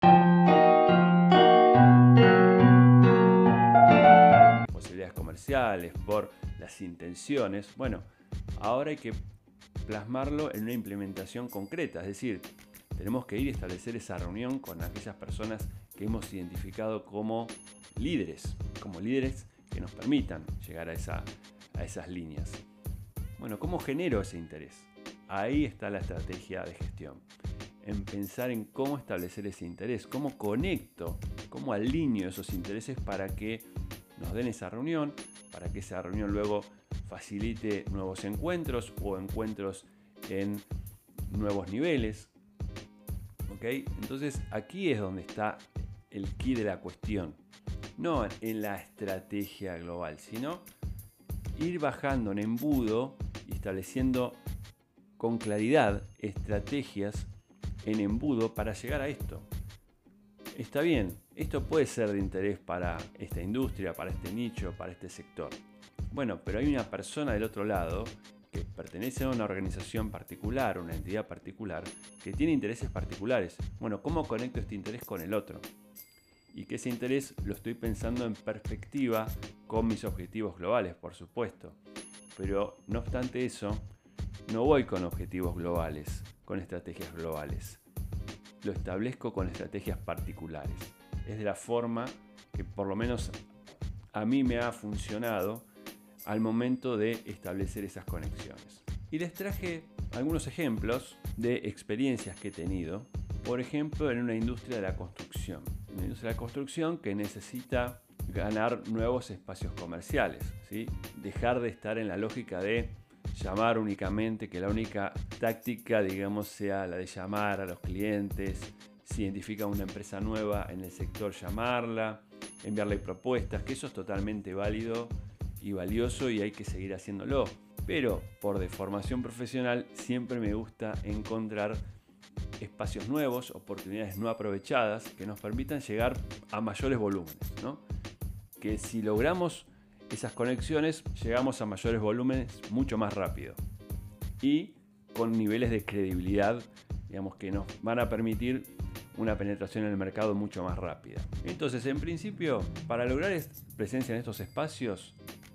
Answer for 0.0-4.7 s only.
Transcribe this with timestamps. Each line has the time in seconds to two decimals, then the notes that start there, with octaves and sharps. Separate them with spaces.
0.03 F3 G5
0.46 A#3 D#4 F#4
0.89 F3
1.32 A#3 D#4 F#4
1.75 B2 G5
2.17 A#3
2.23 F#3
2.60 B2
3.03 F#3 A#3
3.46 A#2 G#5
3.75 F5
3.88 F3 A3 D4
4.04 F#5
4.31 A#2 F5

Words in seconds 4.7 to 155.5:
posibilidades comerciales, por las intenciones, bueno, Ahora hay que plasmarlo en una implementación concreta, es decir, tenemos que ir a establecer esa reunión con aquellas personas que hemos identificado como líderes, como líderes que nos permitan llegar a, a esas líneas. Bueno, ¿cómo genero ese interés? Ahí está la estrategia de gestión. En pensar en cómo establecer ese interés, cómo conecto, cómo alineo esos intereses para que nos den esa reunión, para que esa reunión luego facilite nuevos encuentros o encuentros en nuevos niveles. ¿Ok? Entonces aquí es donde está el key de la cuestión. No en la estrategia global, sino ir bajando en embudo y estableciendo con claridad estrategias en embudo para llegar a esto. Está bien, esto puede ser de interés para esta industria, para este nicho, para este sector. Bueno, pero hay una persona del otro lado que pertenece a una organización particular, una entidad particular, que tiene intereses particulares. Bueno, ¿cómo conecto este interés con el otro? Y que ese interés lo estoy pensando en perspectiva con mis objetivos globales, por supuesto. Pero no obstante eso, no voy con objetivos globales, con estrategias globales. Lo establezco con estrategias particulares. Es de la forma que por lo menos a mí me ha funcionado al momento de establecer esas conexiones. Y les traje algunos ejemplos de experiencias que he tenido, por ejemplo en una industria de la construcción, una industria de la construcción que necesita ganar nuevos espacios comerciales, ¿sí? dejar de estar en la lógica de llamar únicamente, que la única táctica, digamos, sea la de llamar a los clientes, si identifica una empresa nueva en el sector, llamarla, enviarle propuestas, que eso es totalmente válido y valioso y hay que seguir haciéndolo. Pero por deformación profesional siempre me gusta encontrar espacios nuevos, oportunidades no aprovechadas que nos permitan llegar a mayores volúmenes. Que si logramos esas conexiones llegamos a mayores volúmenes mucho más rápido y con niveles de credibilidad digamos que nos van a permitir una penetración en el mercado mucho más rápida. Entonces, en principio, para lograr presencia en estos espacios,